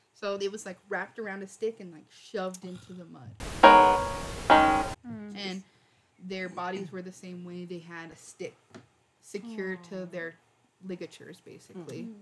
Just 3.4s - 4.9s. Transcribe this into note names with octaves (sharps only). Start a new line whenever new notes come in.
G#3 B3 D#4 A#4 C#5
D#3 G#3 C#4